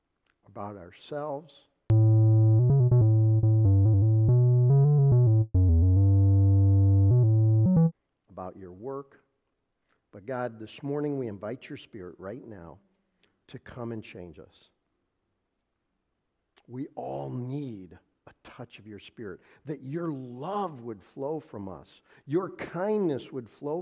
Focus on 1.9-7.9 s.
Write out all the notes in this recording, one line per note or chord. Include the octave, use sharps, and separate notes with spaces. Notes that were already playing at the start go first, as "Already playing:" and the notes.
Already playing: A2
B2
C#3
B2
B2
A2
A2
G2
A2
G2
A2
B2
C#3
D3
C#3
B2
A2
F#2
E2
F#2
G2
B2
A2
F#3
E3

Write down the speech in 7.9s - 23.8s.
about your work. But God, this morning we invite your Spirit right now to come and change us. We all need touch of your spirit, that your love would flow from us, your kindness would flow